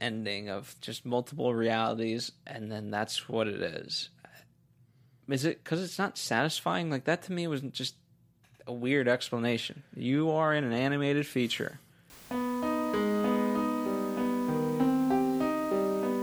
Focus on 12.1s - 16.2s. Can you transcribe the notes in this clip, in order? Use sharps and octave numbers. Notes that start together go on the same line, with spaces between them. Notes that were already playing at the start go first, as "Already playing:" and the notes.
B3
D#4
G#3
B3
D#4
G3
B3
D#3
C4
G4
D#4
G3
B3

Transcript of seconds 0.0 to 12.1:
ending of just multiple realities, and then that's what it is. Is it because it's not satisfying? Like that to me was just a weird explanation. You are in an animated feature